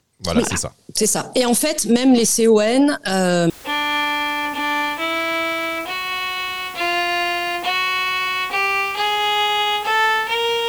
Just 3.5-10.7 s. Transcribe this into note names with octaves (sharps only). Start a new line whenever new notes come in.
D4
D4
E4
F#4
F4
F#4
G4
G#4
A4
A#4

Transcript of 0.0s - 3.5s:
Voilà, c'est ça. C'est ça. Et en fait, même les CON,